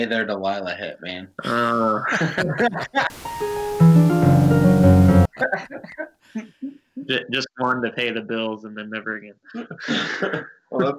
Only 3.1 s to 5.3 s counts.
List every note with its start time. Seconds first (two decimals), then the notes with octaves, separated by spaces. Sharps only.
3.25 A#5
3.40 G#4
3.56 G#5
3.80 E3
3.95 D4
4.09 F4
4.22 F#1
4.51 A#4
4.63 F#3
4.83 F#2
5.08 F2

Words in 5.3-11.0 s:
Ju- just one to pay the bills and then never again. well,